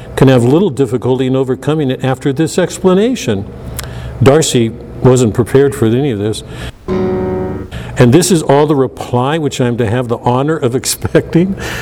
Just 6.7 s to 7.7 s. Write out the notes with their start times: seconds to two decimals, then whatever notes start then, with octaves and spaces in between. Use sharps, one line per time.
6.88 D2 G2 A#2 D#3 F#3 G3 F#4